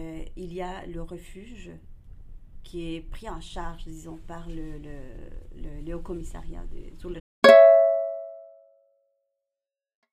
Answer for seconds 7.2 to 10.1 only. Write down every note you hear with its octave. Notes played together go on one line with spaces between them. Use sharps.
C#5 E5